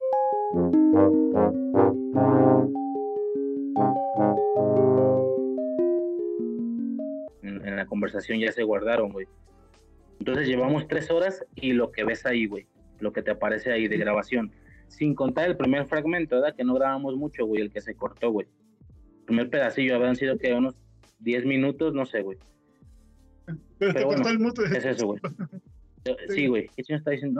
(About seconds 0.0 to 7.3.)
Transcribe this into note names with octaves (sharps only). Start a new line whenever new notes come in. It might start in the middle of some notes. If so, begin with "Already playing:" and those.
Already playing: C5
G#5
G#4
F2 C4
D#4
G2 A#4
C4
F2 G#2 C#5
C4
G2 A#2 C4
G4
G#2 C3 C#4
G#4
C#4
G5
G#4
G#4
C#4
C#4
G#2 C3 G5
C#5
G#2 C3 G5
G#4
G#2 C3 D#5
G4
C5
G4
C4
D#5
F4
F4
G#4
A#3
A#3
C#4
D#5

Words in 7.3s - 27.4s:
En, la conversación ya se guardaron, güey. Entonces llevamos tres horas y lo que ves ahí, güey. Lo que te aparece ahí de grabación. Sin contar el primer fragmento, ¿verdad? Que no grabamos mucho, güey, el que se cortó, güey. primer pedacillo habían sido que unos 10 minutos, no sé, güey. Pero, bueno, es eso, güey. Sí, güey. ¿Qué está diciendo?